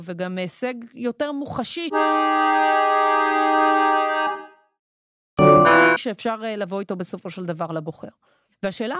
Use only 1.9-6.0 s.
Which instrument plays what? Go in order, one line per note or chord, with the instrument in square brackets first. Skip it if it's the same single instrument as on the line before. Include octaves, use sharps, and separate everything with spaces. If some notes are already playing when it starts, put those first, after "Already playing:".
[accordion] D#4 G4 G#4
[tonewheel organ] D3 F#3 [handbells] C4 F4 [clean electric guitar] D5
[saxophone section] B2 E3 [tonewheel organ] F4 [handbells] F#6